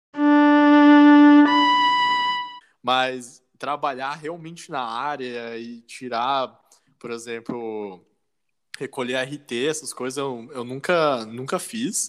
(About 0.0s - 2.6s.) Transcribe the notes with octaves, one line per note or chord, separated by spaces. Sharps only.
D4
B5